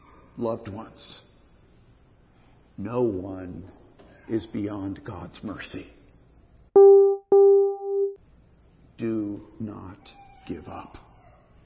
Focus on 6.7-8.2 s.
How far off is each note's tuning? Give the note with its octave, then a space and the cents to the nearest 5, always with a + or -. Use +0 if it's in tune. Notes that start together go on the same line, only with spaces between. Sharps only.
G4 +15
G4 +20